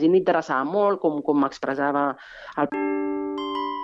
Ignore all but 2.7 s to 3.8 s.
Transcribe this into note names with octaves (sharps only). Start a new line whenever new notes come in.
D4 G4
C6
B5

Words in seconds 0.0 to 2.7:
gent li interessava molt com, com m'expressava al